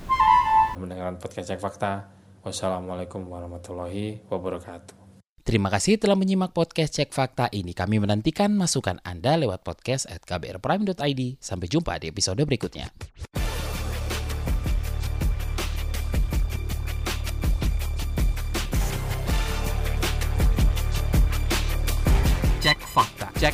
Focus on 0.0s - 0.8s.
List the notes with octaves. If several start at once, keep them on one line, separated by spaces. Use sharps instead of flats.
C6
A5
B5
A5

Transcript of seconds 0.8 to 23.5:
mendengarkan podcast cek fakta wassalamualaikum warahmatullahi wabarakatuh Terima kasih telah menyimak podcast Cek Fakta ini. Kami menantikan masukan Anda lewat podcast at kbrprime.id. Sampai jumpa di episode berikutnya. Cek